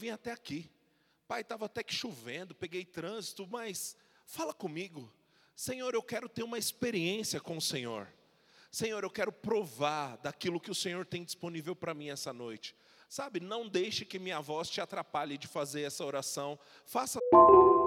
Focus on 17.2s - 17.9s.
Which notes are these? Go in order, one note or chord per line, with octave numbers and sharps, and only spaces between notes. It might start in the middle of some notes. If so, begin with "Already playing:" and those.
Already playing: B4
F4 E5 A5 C6
G4
F#4